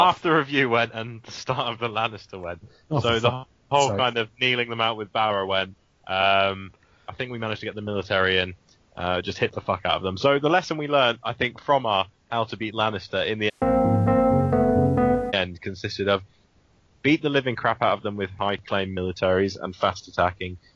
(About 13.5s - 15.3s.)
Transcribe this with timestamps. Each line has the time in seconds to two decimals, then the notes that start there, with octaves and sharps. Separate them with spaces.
13.62 A#1 A#3 C4
13.84 G#2 F3
14.06 G1 A#3 C4
14.30 F#2 C#3
14.52 G1 A3 B3
14.75 F#2 C#3
14.97 G1 A3 B3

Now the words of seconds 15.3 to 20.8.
end consisted of beat the living crap out of them with high claim militaries and fast attacking